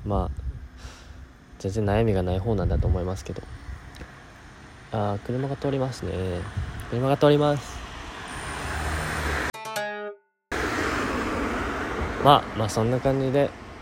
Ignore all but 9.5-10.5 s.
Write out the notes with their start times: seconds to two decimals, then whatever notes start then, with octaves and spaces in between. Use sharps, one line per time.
9.54 A3
9.65 A3
9.76 G#3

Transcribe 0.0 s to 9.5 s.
まあ全然悩みがない方なんだと思いますけど。ああ車が通りますね。車が通ります。